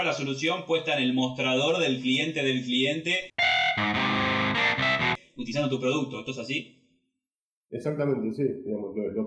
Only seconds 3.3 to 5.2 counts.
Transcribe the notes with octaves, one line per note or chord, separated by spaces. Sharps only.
F5 F#5
G#2
G#2 C3
A#3 D4
C2 E5
E2 B2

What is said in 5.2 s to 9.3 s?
utilizando tu producto. ¿Esto es así? Exactamente, sí. Digamos, lo,